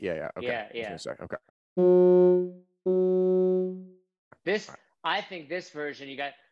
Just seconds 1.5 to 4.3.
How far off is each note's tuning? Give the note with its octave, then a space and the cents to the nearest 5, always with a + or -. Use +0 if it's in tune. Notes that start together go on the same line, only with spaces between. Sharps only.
F#3 -45
F#3 -5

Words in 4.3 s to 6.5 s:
This, right. I think this version, you got,